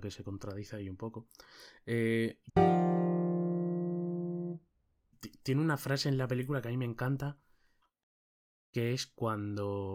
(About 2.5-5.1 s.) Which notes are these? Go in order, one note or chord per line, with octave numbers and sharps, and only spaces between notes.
D#3 F3 G4 D5 F#5